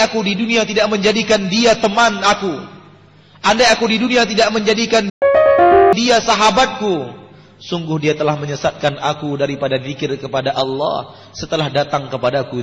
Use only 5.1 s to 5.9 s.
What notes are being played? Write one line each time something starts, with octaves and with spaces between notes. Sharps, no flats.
C#5
D#5
C#5
F4
G4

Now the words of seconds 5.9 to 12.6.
dia sahabatku Sungguh dia telah menyesatkan aku daripada zikir kepada Allah setelah datang kepadaku